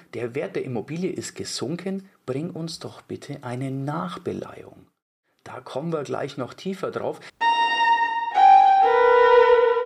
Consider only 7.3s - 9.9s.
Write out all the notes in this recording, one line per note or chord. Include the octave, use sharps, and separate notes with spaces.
A#5
G5 G#5
A#4 B4